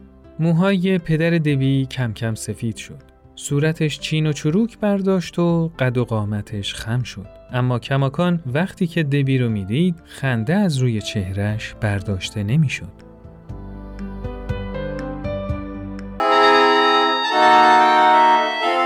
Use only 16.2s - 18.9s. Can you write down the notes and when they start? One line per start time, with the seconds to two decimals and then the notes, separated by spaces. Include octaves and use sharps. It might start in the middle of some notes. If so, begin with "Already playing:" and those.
Already playing: C4 E4 G#4
16.31 A#5
16.42 A#5
16.53 A#5
17.24 A5
17.29 A#3 D#4 F#4 A4 A#5
17.41 A5
17.52 A#5
17.62 A5
17.79 G5
17.96 F#5
18.12 E5
18.61 C4 F4 A4 F5